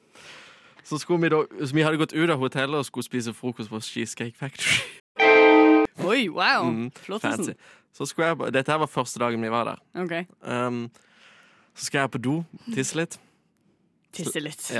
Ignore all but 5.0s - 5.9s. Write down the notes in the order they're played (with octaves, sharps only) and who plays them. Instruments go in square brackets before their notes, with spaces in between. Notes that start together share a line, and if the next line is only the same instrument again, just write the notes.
[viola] D#4 [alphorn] A4 [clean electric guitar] C5 E5 G5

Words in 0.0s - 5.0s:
Så skulle vi da Så vi hadde gått ut av hotellet og skulle spise frokost på Cheesecake Factory.